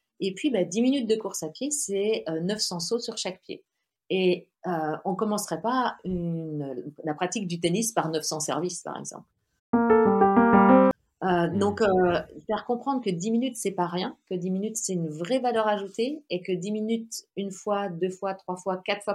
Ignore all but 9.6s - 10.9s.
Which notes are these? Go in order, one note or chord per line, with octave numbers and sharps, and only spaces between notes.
A#3
A4
G3
G4
A#3
G3
C4